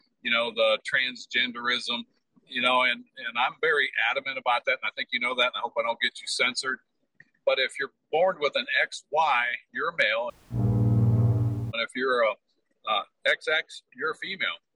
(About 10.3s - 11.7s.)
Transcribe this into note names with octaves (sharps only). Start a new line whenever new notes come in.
A#1 G2